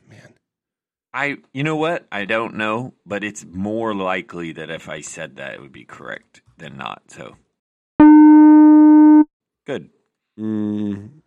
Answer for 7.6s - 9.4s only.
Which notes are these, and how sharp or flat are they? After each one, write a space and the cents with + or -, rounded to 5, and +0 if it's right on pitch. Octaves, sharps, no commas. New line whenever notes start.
D#4 -40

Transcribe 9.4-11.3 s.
good. mm,